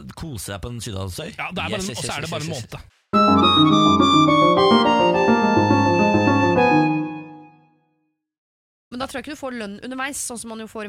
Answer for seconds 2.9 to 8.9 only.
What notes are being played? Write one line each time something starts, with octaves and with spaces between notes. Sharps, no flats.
G#3 E6
F#2
D6
C#4 D#6
D#3
C#6
G#3 D6
F#2
C#4 D6
D#3
D4 C#6
F3
G4 C6
A#3
D4 A#5
F3
G4 A5
A#3
G#3
G#2
C#4
F3
G#3
G#2
C#4
F3
B3 G#5
D#3